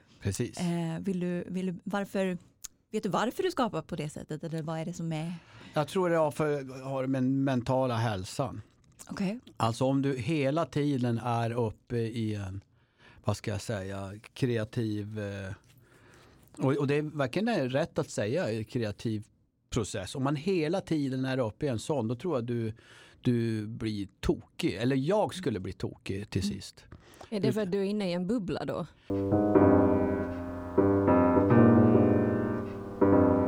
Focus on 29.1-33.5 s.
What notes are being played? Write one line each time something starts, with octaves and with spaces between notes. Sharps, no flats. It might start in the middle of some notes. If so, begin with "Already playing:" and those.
Already playing: G2
G#2
G2
F2
G2
F2
G2
A#2
G#2
G#2
G2
G2
F2